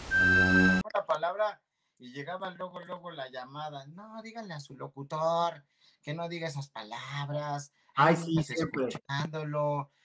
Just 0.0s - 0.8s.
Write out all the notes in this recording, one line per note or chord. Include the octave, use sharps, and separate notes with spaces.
F#2 E6 G6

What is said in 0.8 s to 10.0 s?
Una palabra y llegaba luego, luego la llamada. No, díganle a su locutor que no diga esas palabras. Ay, sí, siempre. escuchándolo.